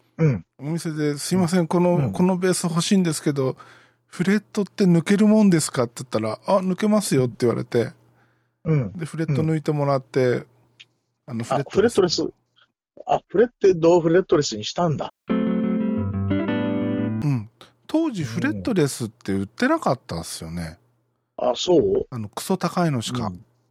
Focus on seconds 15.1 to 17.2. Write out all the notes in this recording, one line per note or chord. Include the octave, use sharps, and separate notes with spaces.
F#3 A3 C4
F#3
F#3
G3
G2
G2
G3 D4
E4
A2 B3 D4
G3
A2
A2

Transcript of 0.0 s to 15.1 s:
うん。お店ですいません、この、うんこのベース欲しいんですけど、フレットって抜けるもんですかって言ったら、あ、抜けますよって言われて、うん。で、フレット抜いてもらって、あの、フレあッ、トフレットレス。あ、フレッテドフレットレスにしたんだ。